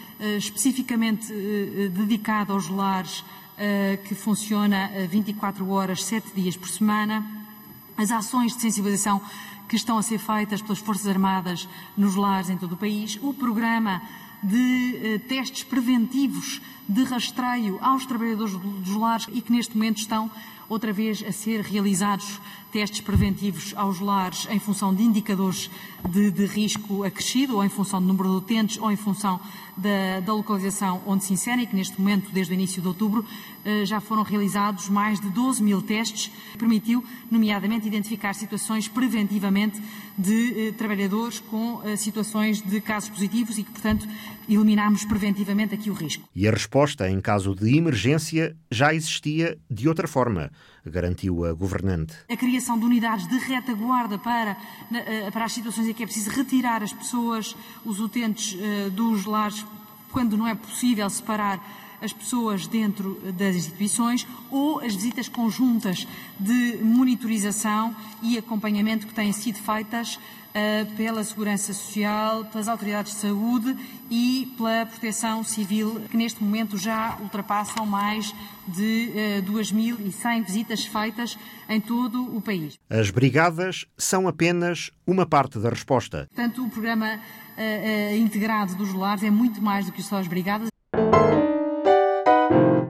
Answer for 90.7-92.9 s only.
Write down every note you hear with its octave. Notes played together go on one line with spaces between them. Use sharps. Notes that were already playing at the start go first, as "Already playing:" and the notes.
A#1 A3
G#1 A#3 G#4 A4 E5 C6
D4 D#4
G4 D5 F#5
D#4 B4 D#5 F#5 B5
A2 C3 D#3 F3